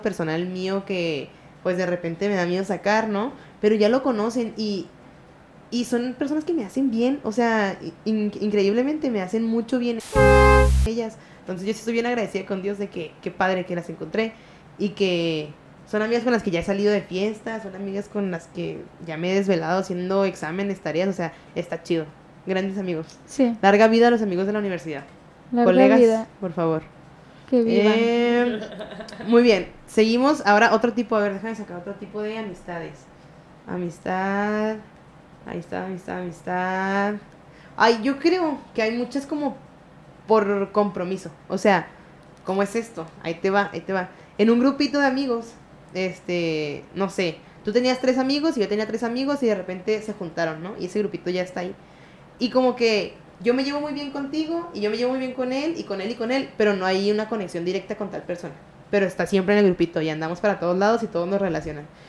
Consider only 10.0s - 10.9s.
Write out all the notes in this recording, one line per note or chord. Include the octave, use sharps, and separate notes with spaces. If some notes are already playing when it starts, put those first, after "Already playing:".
C2 C4 G#4 C5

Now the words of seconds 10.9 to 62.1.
ellas. Entonces yo sí estoy bien agradecida con Dios de que qué padre que las encontré y que son amigas con las que ya he salido de fiesta, son amigas con las que ya me he desvelado haciendo exámenes, tareas, o sea, está chido. Grandes amigos. Sí, Larga vida a los amigos de la universidad. larga Colegas, vida, por favor. que vivan. Eh, muy bien, seguimos. Ahora otro tipo, a ver, déjame sacar otro tipo de amistades. Amistad. Ahí está, amistad, amistad. Ay, yo creo que hay muchas como por compromiso. O sea, ¿cómo es esto? Ahí te va, ahí te va. En un grupito de amigos, este, no sé, tú tenías tres amigos y yo tenía tres amigos y de repente se juntaron, ¿no? Y ese grupito ya está ahí. Y como que yo me llevo muy bien contigo y yo me llevo muy bien con él y con él y con él, pero no hay una conexión directa con tal persona. Pero está siempre en el grupito y andamos para todos lados y todos nos relacionan.